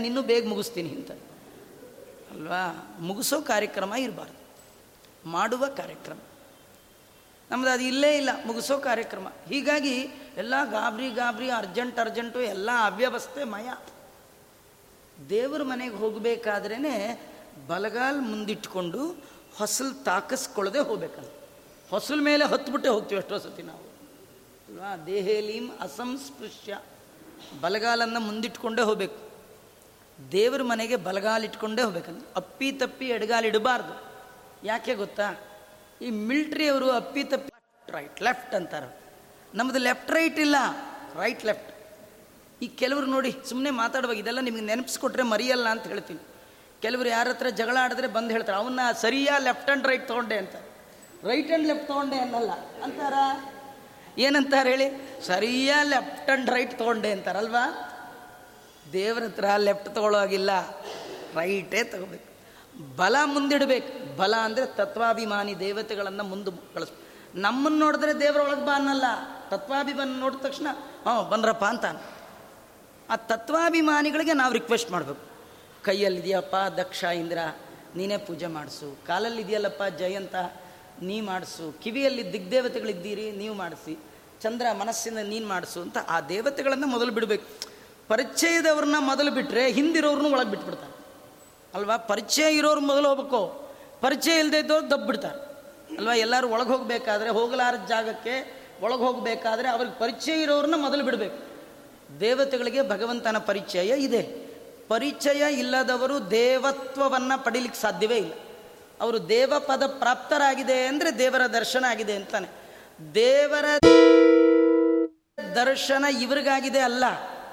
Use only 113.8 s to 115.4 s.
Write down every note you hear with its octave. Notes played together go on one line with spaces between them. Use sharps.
E4 A#4 B4